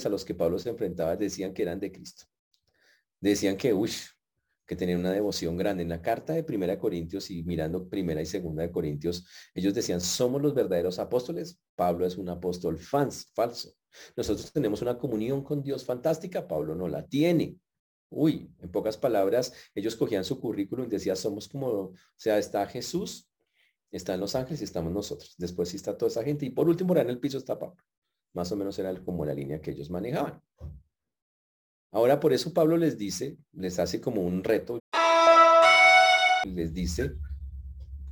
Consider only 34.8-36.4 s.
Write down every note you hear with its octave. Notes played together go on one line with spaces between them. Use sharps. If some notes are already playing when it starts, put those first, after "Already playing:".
E4
E5
F#5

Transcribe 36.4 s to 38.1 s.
y les dice